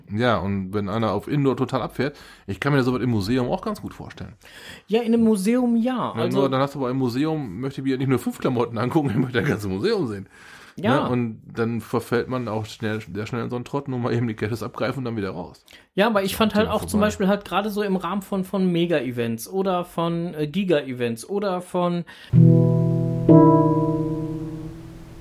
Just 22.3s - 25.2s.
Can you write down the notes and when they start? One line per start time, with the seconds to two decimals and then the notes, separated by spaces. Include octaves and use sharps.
22.33 B2 E3
23.29 D#3 D4 E4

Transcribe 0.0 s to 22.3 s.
Ja, und wenn einer auf Indoor total abfährt, ich kann mir das sowas im Museum auch ganz gut vorstellen. Ja, in einem Museum ja. Also, Also, nur, dann hast du aber im Museum, möchte ich mir nicht nur fünf Klamotten angucken, ich möchte das ganze Museum sehen. Ja. Ne? Und dann verfällt man auch schnell, sehr schnell in so einen Trott, nur mal eben die Caches abgreifen und dann wieder raus. Ja, aber ich fand halt auch zum vorbei. Beispiel halt gerade so im Rahmen von, von Mega-Events oder von äh, Giga-Events oder von